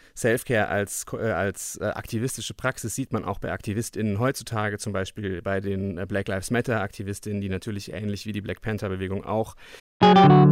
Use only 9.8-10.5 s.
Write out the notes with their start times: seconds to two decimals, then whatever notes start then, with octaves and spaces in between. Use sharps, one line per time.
10.03 F#3 G#4
10.16 G4
10.24 D3
10.30 F#4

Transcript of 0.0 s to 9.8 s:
Selfcare als, äh, als äh, aktivistische Praxis sieht man auch bei AktivistInnen heutzutage, zum Beispiel bei den Black Lives Matter-AktivistInnen, die natürlich ähnlich wie die Black Panther-Bewegung auch